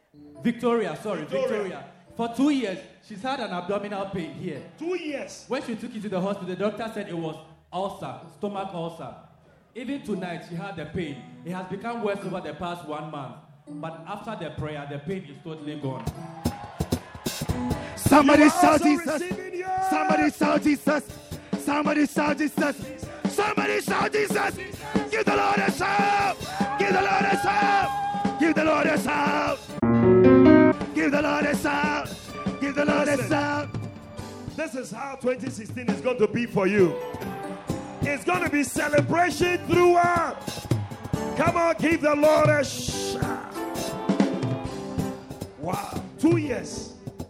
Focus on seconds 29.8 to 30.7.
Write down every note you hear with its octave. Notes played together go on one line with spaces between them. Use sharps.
A#2
F#3
C4
D#4